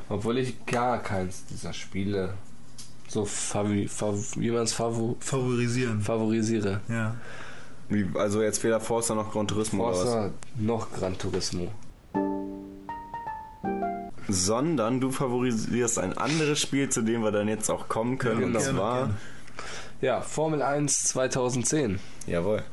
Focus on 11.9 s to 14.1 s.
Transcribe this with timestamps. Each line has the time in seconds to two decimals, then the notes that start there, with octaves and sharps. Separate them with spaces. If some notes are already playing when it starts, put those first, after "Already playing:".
12.14 G3 D4 G4 A5
12.89 A#5
13.14 A#5
13.27 A5
13.64 G3 A#3 E4 G4 G5
13.82 F5